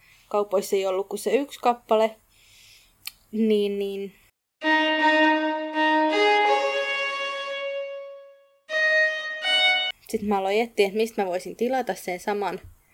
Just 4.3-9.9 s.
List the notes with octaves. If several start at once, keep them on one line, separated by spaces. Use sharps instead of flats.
D#4
D#4
D#4
G#4
C#5
D#5
F#5